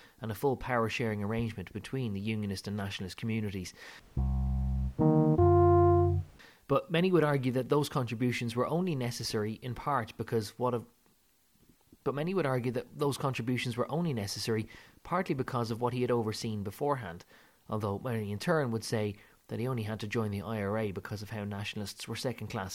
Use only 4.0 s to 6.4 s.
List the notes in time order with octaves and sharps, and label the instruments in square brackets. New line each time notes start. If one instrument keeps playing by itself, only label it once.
[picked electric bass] C2
[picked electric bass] D3 F#3 A#3 [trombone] D#3
[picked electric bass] F#2 D3 [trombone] F4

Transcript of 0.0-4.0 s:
and a full power sharing arrangement between the Unionist and Nationalist communities.